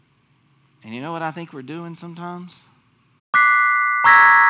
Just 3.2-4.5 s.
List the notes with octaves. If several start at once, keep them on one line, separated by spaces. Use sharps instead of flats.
D6 F#6 B6 C7
A#5 C#6 E6 G#6 A#6 B6